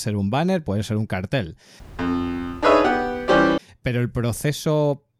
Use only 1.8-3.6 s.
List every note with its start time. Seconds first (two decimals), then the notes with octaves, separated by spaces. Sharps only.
1.99 F2
2.63 D4 D#4 G#4 B4 C#5 E5
2.84 B3 G4 F#5
3.28 E3 G3 C#4 G4 C5 D5